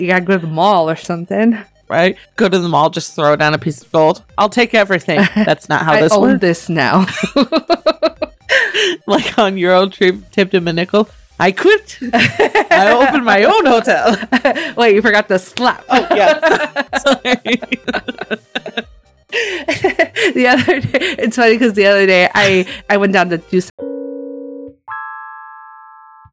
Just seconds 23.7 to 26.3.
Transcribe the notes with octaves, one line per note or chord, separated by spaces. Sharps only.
C#4 A#4 B4 C#5
A5 C6 D6 E6 G#6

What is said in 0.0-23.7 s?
You gotta go to the mall or something. right? Go to the mall, just throw down a piece of gold. I'll take everything. That's not how I this own works. this now. like on Euro trip, tipped him a nickel. I quit. I opened my own hotel. Wait, you forgot the slap. Oh yeah. Sorry. the other day, it's funny because the other day I I went down the juice